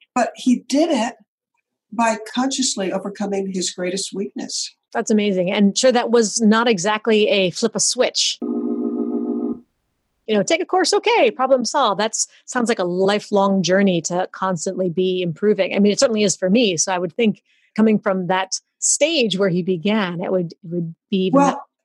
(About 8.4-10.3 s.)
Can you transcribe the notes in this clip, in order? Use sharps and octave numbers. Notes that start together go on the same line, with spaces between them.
A#3 B3 D4 F4 G#4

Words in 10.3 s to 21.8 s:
You know, take a course, okay, problem solved. That sounds like a lifelong journey to constantly be improving. I mean, it certainly is for me. So I would think coming from that stage where he began, it would it would be even well.